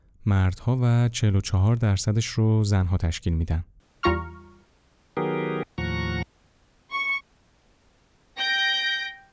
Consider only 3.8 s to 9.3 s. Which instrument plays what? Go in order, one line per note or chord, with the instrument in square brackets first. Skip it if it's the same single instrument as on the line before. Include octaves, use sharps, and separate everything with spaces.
[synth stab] E2 G3 F4 A#5 C#6 F6
[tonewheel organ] D#3 F#3 B3 G4 G#4 A#4
D#2 A2 F3 F#5 A#5 C#6
[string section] C#6
[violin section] G5 G6 A#6 D7